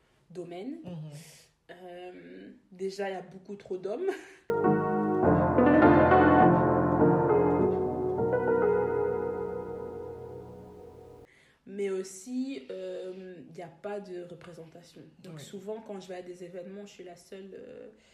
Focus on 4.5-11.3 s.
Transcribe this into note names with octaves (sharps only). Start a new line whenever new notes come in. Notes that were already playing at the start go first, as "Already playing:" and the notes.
Already playing: G#1 G#2 D#3 F#3 G#4 A#4
G#1 G#2 D#3 F#3 F#4
F1 F2 D3
B3
D4
D#4
F1 F2 D3 F4
F#4
F1 F2 D3 F3
F1 F2 D3 F3 A#4
G#4
B1 B2 F#3
B1 B2 F#3 A#4
B4
A#4
G#4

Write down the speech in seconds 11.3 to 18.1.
mais aussi euh, il n'y a pas de représentation. Donc Ouais. souvent quand je vais à des événements, je suis la seule, euh,